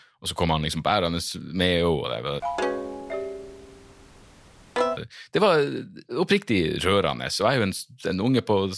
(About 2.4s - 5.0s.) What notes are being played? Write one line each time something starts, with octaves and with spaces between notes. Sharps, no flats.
F5 G#5 B5
G#3 C#4 F#4 B4
G4 D5 E5
B3 C4 E5 B5